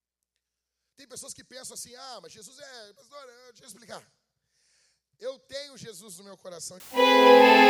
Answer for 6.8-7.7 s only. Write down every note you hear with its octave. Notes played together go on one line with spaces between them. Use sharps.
A3 C4 G#4 B4
A4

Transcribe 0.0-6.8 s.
Tem pessoas que pensam assim: ah, mas Jesus é. Pastor, deixa eu explicar. Eu tenho Jesus no meu coração.